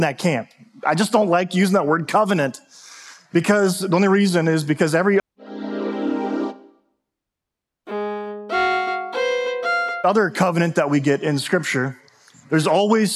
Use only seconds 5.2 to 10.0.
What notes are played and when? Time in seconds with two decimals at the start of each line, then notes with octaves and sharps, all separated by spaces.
5.35 G#3 C4 D4 E4 G4 A#4
7.87 G#3
8.49 F#4 F5
9.13 B4 C5
9.63 F5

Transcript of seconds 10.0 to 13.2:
other covenant that we get in scripture, there's always